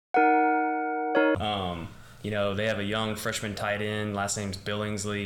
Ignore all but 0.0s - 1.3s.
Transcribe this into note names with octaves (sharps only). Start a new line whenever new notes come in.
D#4 A#4 F#5
D#4 A#4 C#5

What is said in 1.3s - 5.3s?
Um, you know, they have a young freshman tight end. Last name's Billingsley.